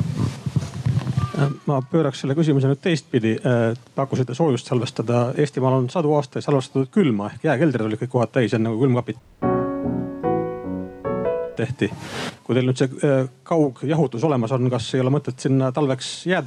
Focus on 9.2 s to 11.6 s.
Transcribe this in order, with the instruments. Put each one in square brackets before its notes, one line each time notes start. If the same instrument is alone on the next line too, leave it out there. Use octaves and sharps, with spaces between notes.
[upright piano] C#2 B2 F#3 C#4 F#4
E2 B2 F#3
A2 E3 F#4 B4
F#2 F#3
E2 B2 F#3 A4 C#5
B4 E5